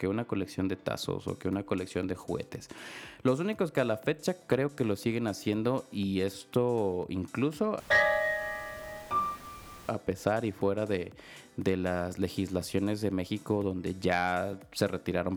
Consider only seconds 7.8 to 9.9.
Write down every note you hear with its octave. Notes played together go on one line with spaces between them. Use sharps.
D5 D#5 G#5 G#6 A#6 B6
D6